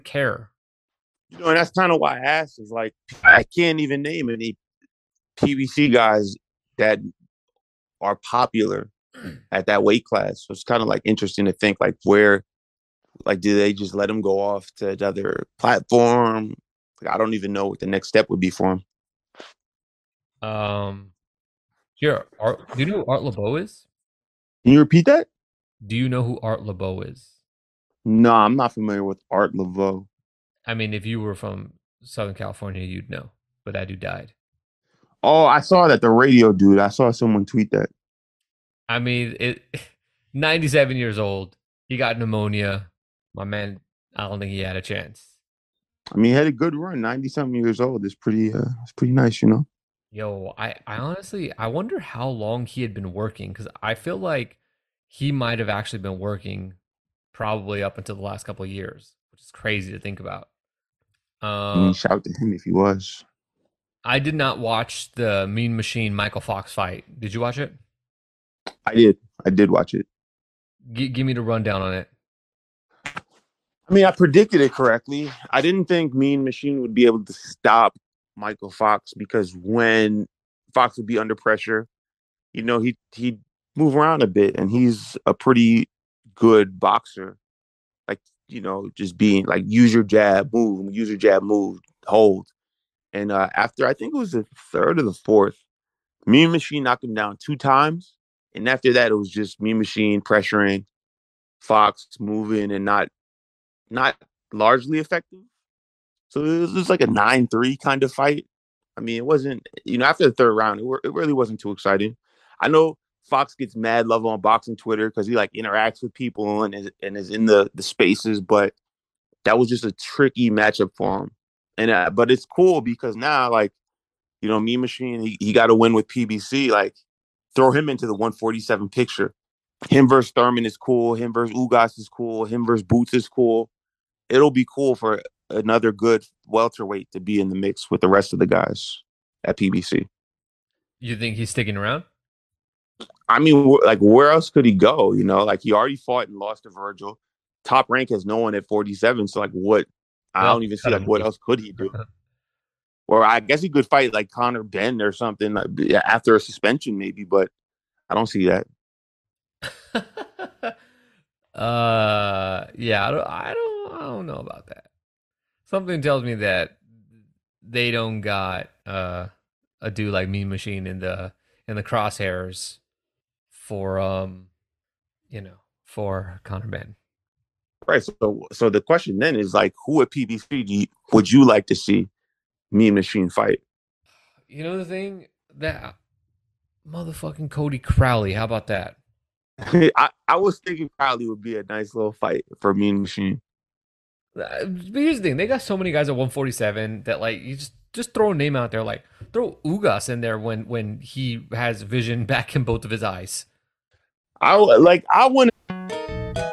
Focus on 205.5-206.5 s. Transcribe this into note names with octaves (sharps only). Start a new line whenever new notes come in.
F#3
D#4 A4 A#4 D#5
D1 A#1 A4
E3 B4 D#5 E5 G#5